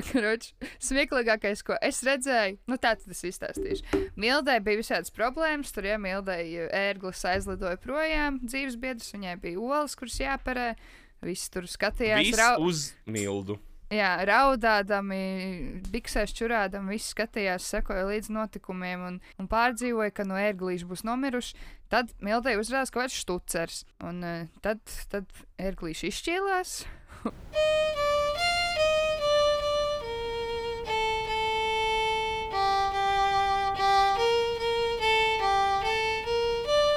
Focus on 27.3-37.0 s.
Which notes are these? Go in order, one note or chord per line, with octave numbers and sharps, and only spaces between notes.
D#5
D5
F5
D#5
D5
D5
A#4
A4
A4
G4
G4
G4
A#4
A#4
A4
G4
A4
A#4
D5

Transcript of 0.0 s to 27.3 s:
Karoč, smieklīgākais, ko es redzēju, nu tā tad es izstāstīšu. Mildai bija visādas problēmas, tur jau Mildai ērglis aizlidoja projām, dzīves biedrs, viņai bija olas, kuras jāparē. Visi tur skatījās, viss rau... uz mildu. Jā, raudādami, biksēs čurādami, visi skatījās, sekoja līdz notikumiem un, un pārdzīvoja, ka no ērglīša būs nomiruši. Tad Mildai uzrādījās kaut kāds štucers. Un uh, tad, tad ērglīši izšķīlās.